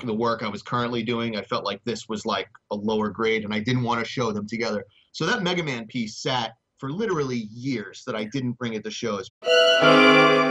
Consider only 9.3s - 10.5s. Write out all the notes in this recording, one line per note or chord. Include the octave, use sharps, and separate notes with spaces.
B4 E5 F6 F#6
D#3 G#3 C4 B4 D6 F6